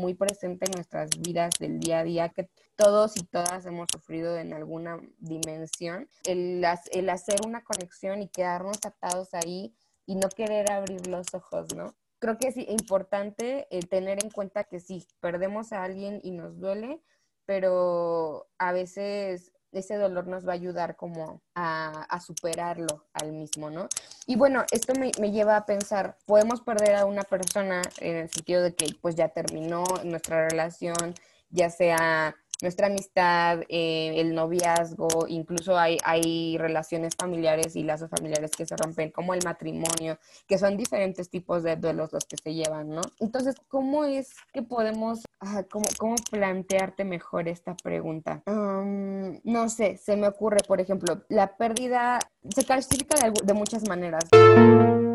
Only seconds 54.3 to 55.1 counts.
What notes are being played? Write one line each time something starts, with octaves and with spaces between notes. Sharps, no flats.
A2 F4 A4
A#3
A#3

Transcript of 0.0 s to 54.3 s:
muy presente en nuestras vidas del día a día, que todos y todas hemos sufrido en alguna dimensión. El, el hacer una conexión y quedarnos atados ahí y no querer abrir los ojos, ¿no? Creo que es importante eh, tener en cuenta que sí, perdemos a alguien y nos duele, pero a veces ese dolor nos va a ayudar como a, superarlo al mismo, ¿no? Y bueno, esto me, me, lleva a pensar, podemos perder a una persona en el sentido de que pues ya terminó nuestra relación, ya sea nuestra amistad, eh, el noviazgo, incluso hay, hay relaciones familiares y lazos familiares que se rompen, como el matrimonio, que son diferentes tipos de duelos los que se llevan, ¿no? Entonces, ¿cómo es que podemos, cómo, cómo, plantearte mejor esta pregunta? Um, no sé, se me ocurre, por ejemplo, la pérdida se clasifica de, de muchas maneras,